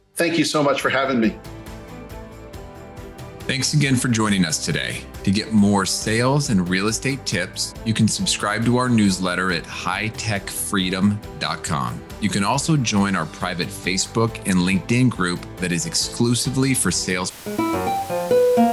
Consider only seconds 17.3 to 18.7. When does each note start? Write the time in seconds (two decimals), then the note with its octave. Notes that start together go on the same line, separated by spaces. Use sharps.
17.46 G#3
17.58 E4
17.73 F#2
17.87 G5
18.10 F3
18.31 B4
18.57 A#3